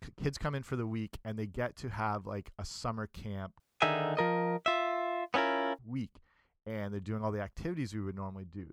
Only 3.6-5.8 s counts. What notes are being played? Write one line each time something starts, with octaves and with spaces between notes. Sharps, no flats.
D3 D#3 D#4 G#4 E5 G#5
F3 A#4 D#5
F4 E5
B3 C#4 E4 F4 A#4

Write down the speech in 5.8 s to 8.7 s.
week. And they're doing all the activities we would normally do.